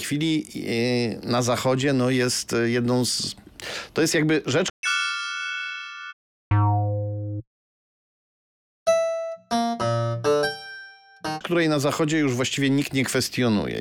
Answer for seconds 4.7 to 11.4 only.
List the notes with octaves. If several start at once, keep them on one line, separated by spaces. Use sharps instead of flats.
D6 F6 F#6 A6 C#7 E7
G#2
E5
A#3
A#2
D3
G5
D#3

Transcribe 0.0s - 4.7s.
chwili e, na Zachodzie no jest jedną z to jest jakby rzecz,